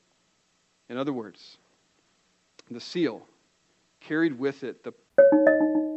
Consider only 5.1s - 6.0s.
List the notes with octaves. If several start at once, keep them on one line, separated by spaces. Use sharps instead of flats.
C#5
D#4
D#5
D#4
D#4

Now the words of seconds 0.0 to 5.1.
In other words, the seal carried with it the